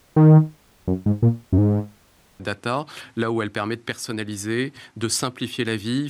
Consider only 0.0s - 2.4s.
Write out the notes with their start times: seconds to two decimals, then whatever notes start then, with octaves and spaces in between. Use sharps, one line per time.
0.16 D#3
0.88 F#2
1.06 G#2
1.22 A#2
1.53 F#2
1.58 G#2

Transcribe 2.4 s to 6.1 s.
data là où elle permet de personnaliser, de simplifier la vie.